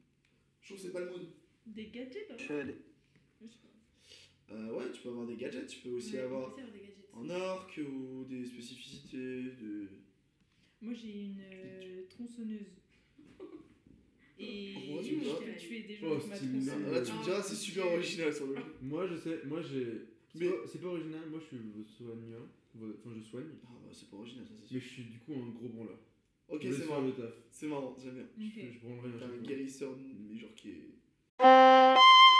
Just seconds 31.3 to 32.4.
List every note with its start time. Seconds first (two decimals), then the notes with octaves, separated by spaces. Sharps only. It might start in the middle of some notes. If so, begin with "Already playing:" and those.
31.41 C4
31.98 C6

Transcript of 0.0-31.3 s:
Je trouve que c'est pas le mood. Des gadgets, hein Je vais aller. Je sais pas. Euh, ouais, tu peux avoir des gadgets, tu peux aussi Ouais, avoir on peut faire des gadgets. en orc ou des spécificités de. Moi, j'ai une euh, tronçonneuse. Et Oh, je tu vois. peux tuer des gens Oh, stylé. tronçonneuse. Ah, là, tu me Ah, diras, c'est super original sur le coup. Moi, je sais, moi j'ai. C'est Mais- pas- c'est pas original, moi je suis soigneur. Enfin, je soigne. Ah, bah, c'est pas original, ça c'est Mais je suis du coup un gros branleur. Ok, je c'est faire marrant. le taf. C'est marrant, j'aime bien. Je, Ok. fais- je branlerai un T'as chaque un guérisseur, mais genre qui est.